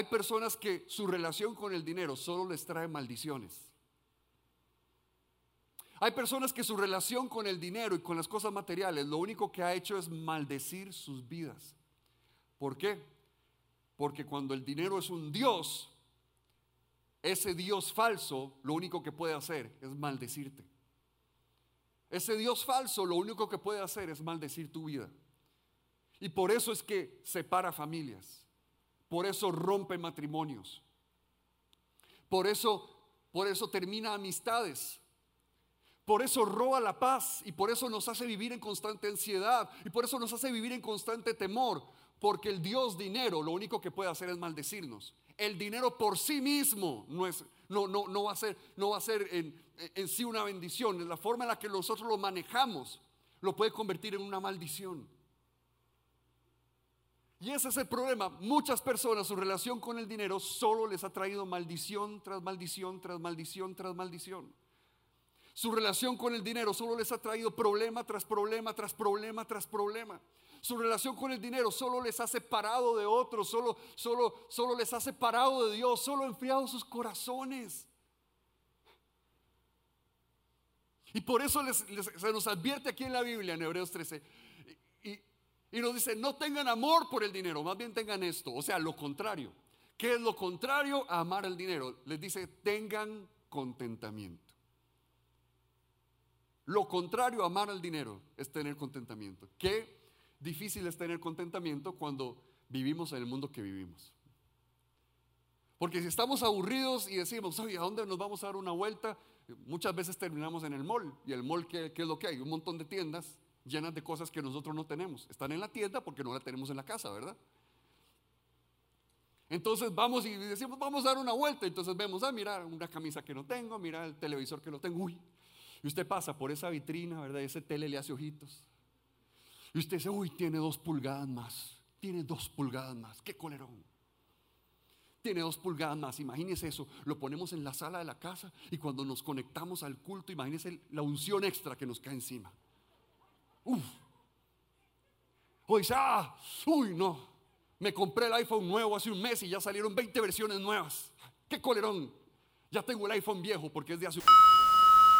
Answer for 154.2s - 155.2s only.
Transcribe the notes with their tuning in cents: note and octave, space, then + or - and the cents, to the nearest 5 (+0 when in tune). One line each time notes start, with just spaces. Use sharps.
E6 -40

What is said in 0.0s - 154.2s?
personas que su relación con el dinero solo les trae maldiciones. Hay personas que su relación con el dinero y con las cosas materiales lo único que ha hecho es maldecir sus vidas. ¿Por qué? Porque cuando el dinero es un Dios, ese Dios falso lo único que puede hacer es maldecirte. Ese Dios falso lo único que puede hacer es maldecir tu vida. Y por eso es que separa familias. Por eso rompe matrimonios. Por eso, por eso termina amistades. Por eso roba la paz y por eso nos hace vivir en constante ansiedad y por eso nos hace vivir en constante temor. Porque el Dios dinero lo único que puede hacer es maldecirnos. El dinero por sí mismo no, es, no, no, no va a ser, no va a ser en, sí una bendición. La forma en la que nosotros lo manejamos lo puede convertir en una maldición. Y ese es el problema. Muchas personas, su relación con el dinero solo les ha traído maldición tras maldición, tras maldición, tras maldición. Su relación con el dinero solo les ha traído problema tras problema, tras problema, tras problema. Su relación con el dinero solo les ha separado de otros, solo, solo, solo les ha separado de Dios, solo ha enfriado sus corazones. Y por eso se nos advierte aquí en la Biblia, en Hebreos 13, y, nos dice, no tengan amor por el dinero, más bien tengan esto, o sea, lo contrario. ¿Qué es lo contrario a amar el dinero? Les dice, tengan contentamiento. Lo contrario a amar el dinero es tener contentamiento. ¿Qué difícil es tener contentamiento cuando vivimos en el mundo que vivimos. Porque si estamos aburridos y decimos, oye, ¿a dónde nos vamos a dar una vuelta? Muchas veces terminamos en el mall. ¿Y el mall qué, es lo que hay? Un montón de tiendas llenas de cosas que nosotros no tenemos. Están en la tienda porque no la tenemos en la casa, ¿verdad? Entonces vamos y decimos, vamos a dar una vuelta. Entonces vemos, ah, mira, una camisa que no tengo, mira el televisor que no tengo. Uy. Y usted pasa por esa vitrina, ¿verdad? ese tele le hace ojitos. Y usted dice, uy, tiene dos pulgadas más. Tiene dos pulgadas más. Qué colerón. Tiene dos pulgadas más. Imagínese eso. Lo ponemos en la sala de la casa y cuando nos conectamos al culto, imagínese la unción extra que nos cae encima. Uf. O dice, ah, uy, no. Me compré el iPhone nuevo hace un mes y ya salieron 20 versiones nuevas. Qué colerón. Ya tengo el iPhone viejo porque es de hace